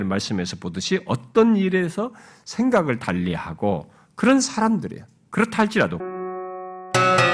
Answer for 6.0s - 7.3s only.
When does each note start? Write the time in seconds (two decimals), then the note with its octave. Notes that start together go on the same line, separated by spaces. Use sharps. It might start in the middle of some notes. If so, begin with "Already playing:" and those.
Already playing: F#3
6.95 F#3
7.18 F3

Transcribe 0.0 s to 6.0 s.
말씀에서 보듯이 어떤 일에서 생각을 달리하고 그런 사람들이에요. 그렇다 할지라도